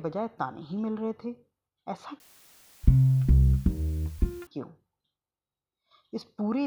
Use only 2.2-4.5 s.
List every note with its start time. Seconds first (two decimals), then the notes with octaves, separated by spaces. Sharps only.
2.87 C3
3.29 C2
3.66 D#2
4.22 F4